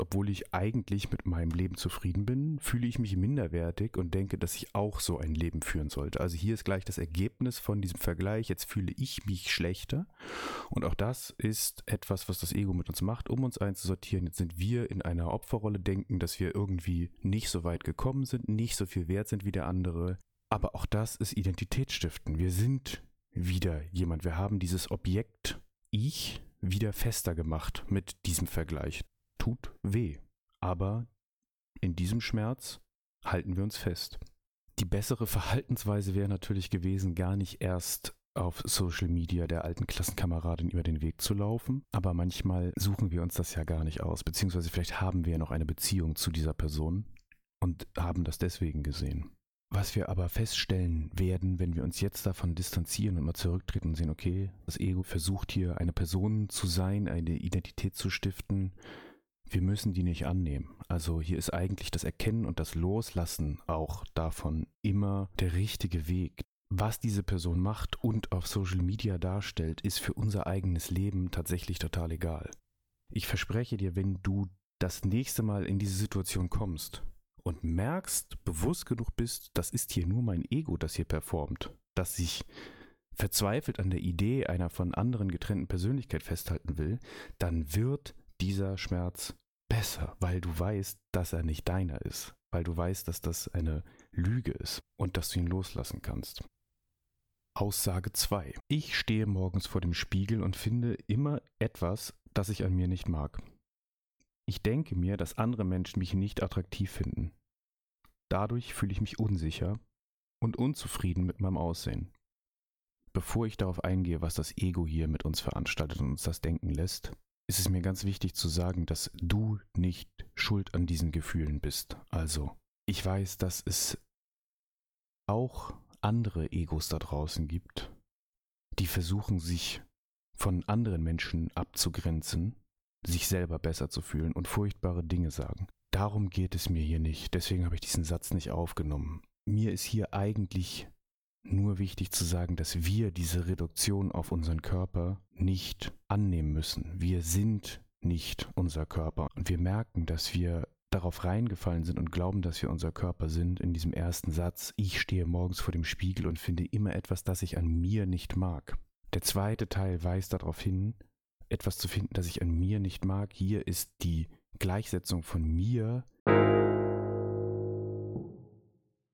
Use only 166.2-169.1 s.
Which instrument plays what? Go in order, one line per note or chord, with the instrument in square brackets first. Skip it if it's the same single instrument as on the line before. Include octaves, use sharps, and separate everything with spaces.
[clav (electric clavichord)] G#1 G#3 D#4 E4 A#4 F5